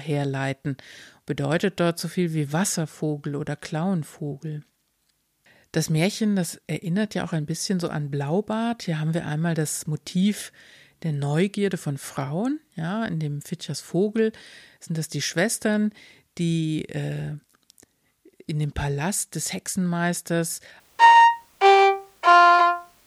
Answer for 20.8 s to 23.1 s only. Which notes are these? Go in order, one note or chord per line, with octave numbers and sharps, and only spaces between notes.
A#5
G4
F4